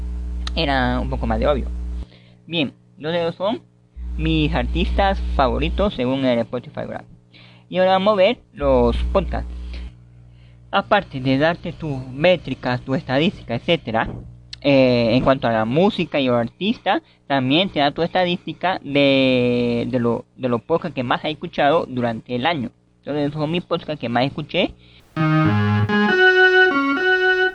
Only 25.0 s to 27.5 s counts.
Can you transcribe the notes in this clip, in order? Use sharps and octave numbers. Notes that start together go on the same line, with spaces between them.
D#3
G#2
G#3
F#4
C#4
F#4